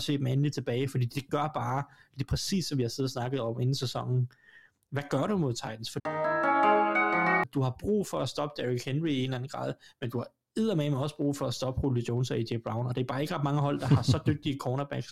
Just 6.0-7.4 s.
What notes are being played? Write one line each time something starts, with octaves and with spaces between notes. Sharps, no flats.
D#3
E4
C#4
G#3
F#5
F3
F#4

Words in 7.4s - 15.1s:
du har brug for at stoppe Derrick Henry i en eller anden grad, men du har med også brug for at stoppe Julio Jones og AJ Brown, og det er bare ikke ret mange hold, der har så dygtige cornerbacks